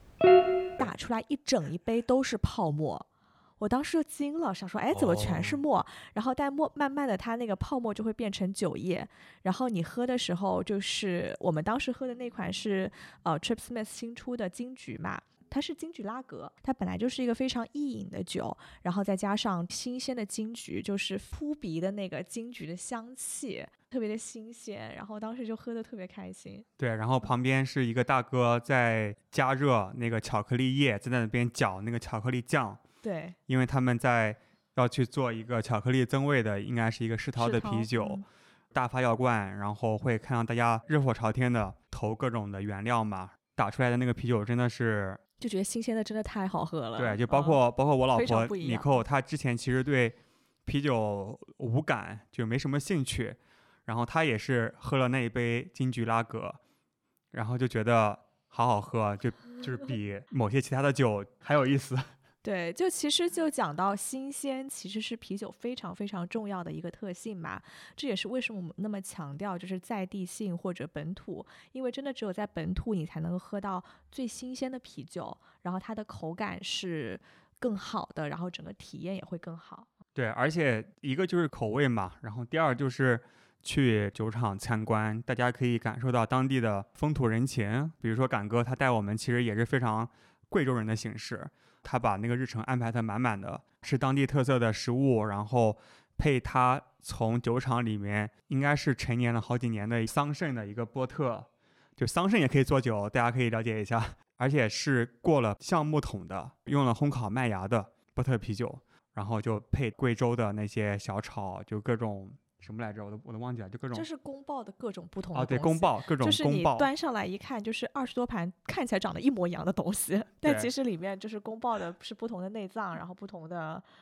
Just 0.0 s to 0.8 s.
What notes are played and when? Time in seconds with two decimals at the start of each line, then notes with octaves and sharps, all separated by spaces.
0.21 E5
0.24 F#4
0.27 F5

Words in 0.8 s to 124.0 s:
打出来一整一杯都是泡沫。我当时就惊了，想说，哎，怎么全是沫？然后但沫慢慢的，它那个泡沫就会变成酒液，然后你喝的时候，就是我们当时喝的那款是 呃 Trip Smith 新出的金桔嘛，它是金桔拉格，它本来就是一个非常易饮的酒，然后再加上新鲜的金桔，就是扑鼻的那个金桔的香气，特别的新鲜，然后当时就喝的特别开心。对，然后旁边是一个大哥在加热那个巧克力液，在那边搅那个巧克力酱，对，因为他们在要去做一个巧克力增味的，应该是一个世涛的啤酒，嗯大发药罐，然后会看到大家热火朝天的投各种的原料嘛，打出来的那个啤酒真的是就觉得新鲜的真的太好喝了。对，就包嗯括、包括我老婆不一样尼寇，她之前其实对啤酒无感，就没什么兴趣，然后她也是喝了那一杯金桔拉格，然后就觉得好好喝，就就是比某些其他的酒还有意思。对，就其实就讲到新鲜，其实是啤酒非常非常重要的一个特性嘛。这也是为什么我们那么强调就是在地性或者本土，因为真的只有在本土你才能够喝到最新鲜的啤酒，然后它的口感是更好的，然后整个体验也会更好。对，而且一个就是口味嘛，然后第二就是去酒厂参观，大家可以感受到当地的风土人情。比如说赶哥他带我们，其实也是非常贵州人的形式，他把那个日程安排的满满的，吃当地特色的食物，然后配他从酒厂里面应该是陈年了好几年的桑葚的一个波特，就桑葚也可以做酒，大家可以了解一下，而且是过了橡木桶的，用了烘烤麦芽的波特啤酒。然后就配贵州的那些小炒，就各种什么来着，我都我都忘记了，就各种这是宫爆的各种不同的啊，对，东西宫爆各种就是你端上来一看，就是二十多盘看起来长得一模一样的东西， 但其实里面就是宫爆的是不同的内脏，然后不同的